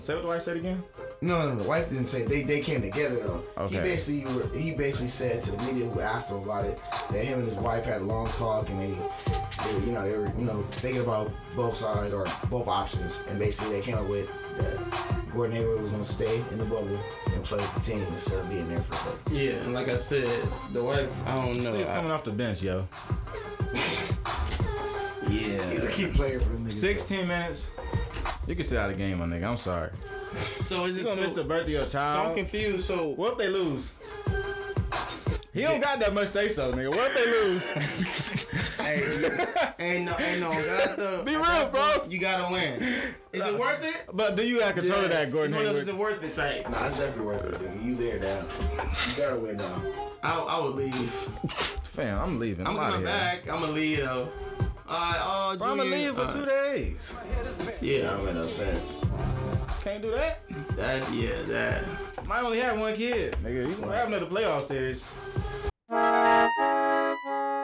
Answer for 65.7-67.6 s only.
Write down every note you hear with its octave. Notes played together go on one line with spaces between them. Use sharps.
A#3 E4 G#4
E5
F#5
A#5
C#4 E4 G#4
B5
C#4 G#4